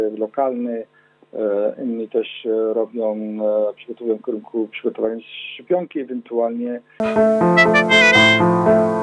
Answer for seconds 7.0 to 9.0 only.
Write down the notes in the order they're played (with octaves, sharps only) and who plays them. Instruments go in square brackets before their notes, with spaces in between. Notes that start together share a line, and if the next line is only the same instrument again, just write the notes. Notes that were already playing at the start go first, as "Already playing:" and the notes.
Already playing: [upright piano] A3
A3
F3
[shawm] E5
[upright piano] A3
[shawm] D5
[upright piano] A3 [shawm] C5
[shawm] B4
[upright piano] A2 [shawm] C5
[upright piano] F3
A3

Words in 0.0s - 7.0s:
lokalny, e, inni też robią, przygotowują w kierunku przygotowania szczepionki ewentualnie.